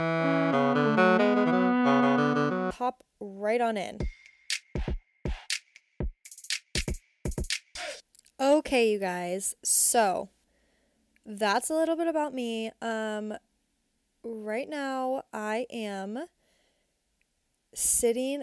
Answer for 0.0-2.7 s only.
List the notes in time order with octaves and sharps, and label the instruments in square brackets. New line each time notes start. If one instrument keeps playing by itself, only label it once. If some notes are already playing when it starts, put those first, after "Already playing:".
Already playing: [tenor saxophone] E3
[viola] C#4
[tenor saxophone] C#3 [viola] B3
[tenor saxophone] D3
[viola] A3
[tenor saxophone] F#3
[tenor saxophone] G#3 [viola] B3
[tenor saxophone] G#3
E3
F#3
C#3
C#3
D3
D3
F#3